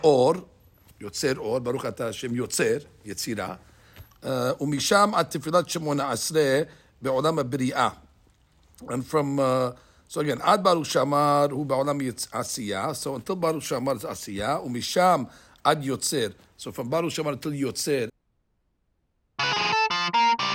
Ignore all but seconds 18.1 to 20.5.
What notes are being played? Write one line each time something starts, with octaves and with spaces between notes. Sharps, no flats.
C#3 B4
F3 G#4
A4
F3
A#3
C#2 G3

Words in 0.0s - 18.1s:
Or, Yotzer Or, Baruch Ata Hashem Yotzer, Yetzirah, ומשם עד תפילת שמונה עשרה בעולם הבריאה. And from... Uh, so again, Ad Baruch Shamar hu ba'olam Asiya. So until Baruch Shamar is Asiya, umisham Ad Yotzer. So from Baruch Shamar until Yotzer